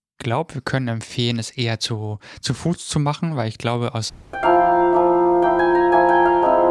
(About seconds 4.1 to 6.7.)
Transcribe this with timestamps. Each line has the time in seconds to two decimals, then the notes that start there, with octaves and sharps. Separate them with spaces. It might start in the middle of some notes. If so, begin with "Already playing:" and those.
4.33 G5
4.43 F3 A#3 E4 F5
4.93 F3 A#3 E4
5.42 F3 A#3 E4 G5
5.59 G#5
5.75 A#5
5.92 F3 A#3 E4 G#5
6.09 G5
6.25 F5
6.42 F3 G#3 C4 E4